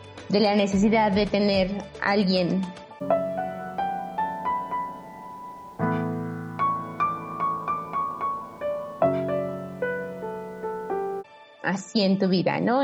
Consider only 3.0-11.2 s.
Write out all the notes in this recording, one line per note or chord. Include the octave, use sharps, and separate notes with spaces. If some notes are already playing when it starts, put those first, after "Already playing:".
Already playing: F#2 C#3 G3 C#4 D5
E5
F#5
G5
A5
B5
B5
A2 E3 B3
C#6
D6
C#6
D6
C#6
C#6
D5
F#2 C#3 F#3 E5
D5
B4
A4
A4
G4